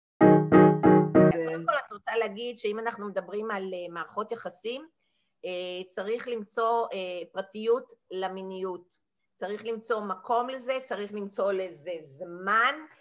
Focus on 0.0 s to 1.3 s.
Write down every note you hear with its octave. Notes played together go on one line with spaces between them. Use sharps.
D#3 F#3 D#4 G#4
D#3 F#3 D#4 G#4
D#3 F#3 D#4 G#4
D#3 F#3 D#4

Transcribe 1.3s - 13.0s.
אז קודם כל אני רוצה להגיד שאם אנחנו מדברים על מערכות יחסים, צריך למצוא פרטיות למיניות. צריך למצוא מקום לזה, צריך למצוא לזה זמן.